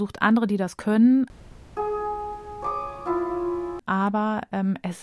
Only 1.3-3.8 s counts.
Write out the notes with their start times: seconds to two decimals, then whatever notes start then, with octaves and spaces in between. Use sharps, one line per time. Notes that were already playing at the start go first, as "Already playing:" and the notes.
1.77 G#4
2.62 C#5 D6 D#6
3.06 E4 F4